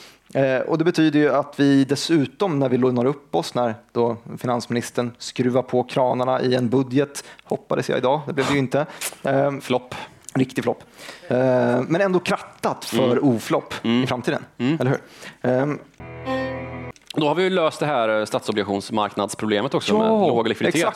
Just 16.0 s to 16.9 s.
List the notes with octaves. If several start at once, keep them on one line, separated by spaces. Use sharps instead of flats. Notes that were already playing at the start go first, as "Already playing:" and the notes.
Already playing: E2 B2
C4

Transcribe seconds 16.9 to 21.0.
Då har vi ju löst det här eh, statsobligationsmarknadsproblemet också Ja, med låg likviditet. exakt.